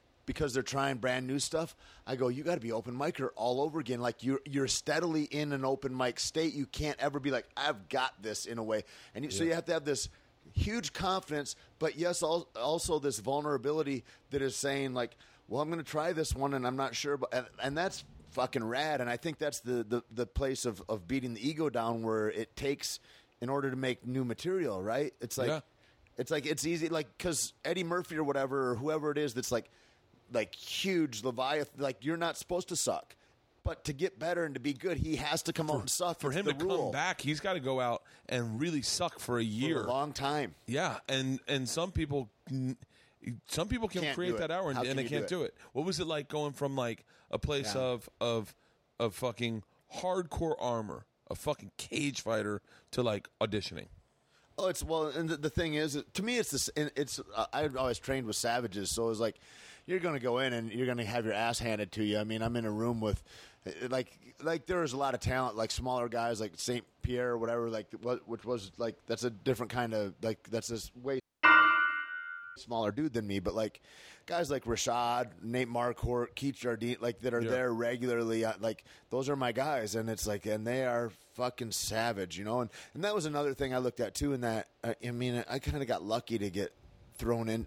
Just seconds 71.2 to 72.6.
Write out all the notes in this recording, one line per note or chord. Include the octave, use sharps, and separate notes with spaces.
D6 F6 F#6 A#6 C7 E7